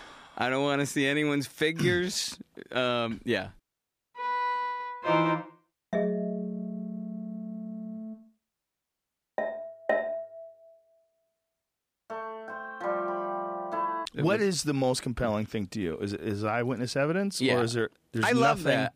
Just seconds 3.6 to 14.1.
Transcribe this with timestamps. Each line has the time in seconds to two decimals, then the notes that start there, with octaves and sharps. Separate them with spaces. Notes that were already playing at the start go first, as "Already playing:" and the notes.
4.17 B4
5.03 E3 D#4 F4 C5 D6
5.93 F#3 A3 G#4 D#5 E5
9.38 E5
9.89 E5
12.10 A3
12.48 C5 G5
12.80 F3 G3
13.08 B5
13.72 A3 E4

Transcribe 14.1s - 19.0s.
It What was- is the most compelling thing to you? Is it is eyewitness evidence, Yeah. or is there? There's I love nothing- that.